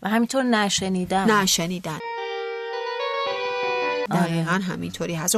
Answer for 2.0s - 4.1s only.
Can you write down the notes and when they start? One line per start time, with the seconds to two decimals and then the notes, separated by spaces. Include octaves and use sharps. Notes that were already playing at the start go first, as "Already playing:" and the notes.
Already playing: A#4
2.18 G4
2.73 B4
2.86 B4
3.00 C#5
3.14 C#5
3.26 G4 B4
3.45 G4
3.63 F#4
3.82 D4